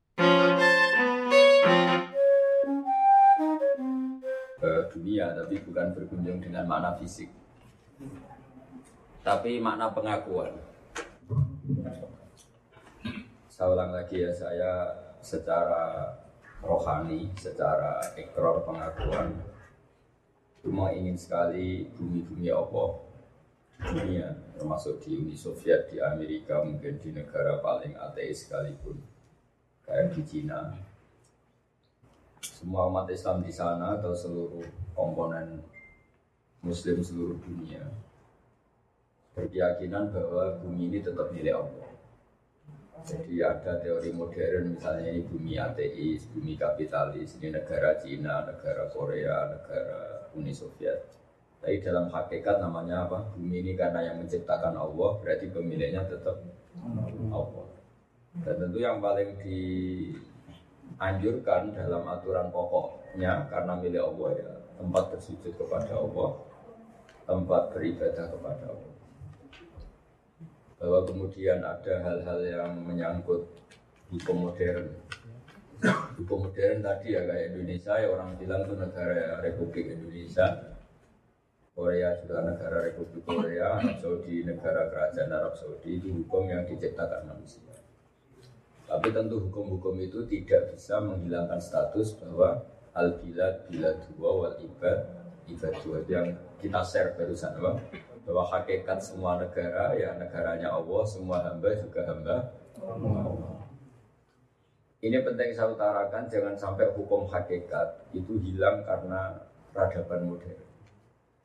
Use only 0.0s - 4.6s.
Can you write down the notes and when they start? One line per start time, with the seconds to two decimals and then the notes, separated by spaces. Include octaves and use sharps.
0.18 F3 C#4
0.57 C5 A5
0.96 B3
1.31 C#5
1.62 F3 C4
2.13 C#5
2.65 C#4
2.85 G5
3.38 D#4
3.60 C#5
3.77 C4
4.23 C5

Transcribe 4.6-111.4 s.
eh, dunia tapi bukan berkunjung dengan makna fisik. Tapi makna pengakuan. Saya ulang lagi ya saya secara rohani secara ekor pengakuan cuma ingin sekali bumi-bumi Allah dunia termasuk di Uni Soviet di Amerika mungkin di negara paling ateis sekalipun kayak di Cina semua umat Islam di sana atau seluruh komponen Muslim seluruh dunia berkeyakinan bahwa bumi ini tetap milik Allah. Jadi ada teori modern misalnya ini bumi ateis, bumi kapitalis, ini negara Cina, negara Korea, negara Uni Soviet. Tapi dalam hakikat namanya apa? Bumi ini karena yang menciptakan Allah, berarti pemiliknya tetap Allah. Dan tentu yang paling dianjurkan dalam aturan pokoknya karena milik Allah ya tempat bersujud kepada Allah, tempat beribadah kepada Allah. Bahwa kemudian ada hal-hal yang menyangkut hukum modern. Hukum modern tadi ya kayak Indonesia ya orang bilang itu negara Republik Indonesia. Korea juga negara Republik Korea, Arab Saudi negara kerajaan Arab Saudi itu hukum yang diciptakan manusia. Tapi tentu hukum-hukum itu tidak bisa menghilangkan status bahwa al bilad bilad dua wal ibad ibad dua yang kita share barusan apa? bahwa hakikat semua negara ya negaranya Allah, semua hamba juga hamba. Ini penting saya utarakan jangan sampai hukum hakikat itu hilang karena peradaban modern.